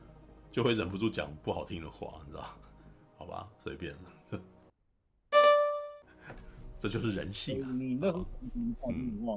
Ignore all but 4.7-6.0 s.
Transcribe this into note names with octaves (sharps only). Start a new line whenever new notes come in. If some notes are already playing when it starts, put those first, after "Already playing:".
D5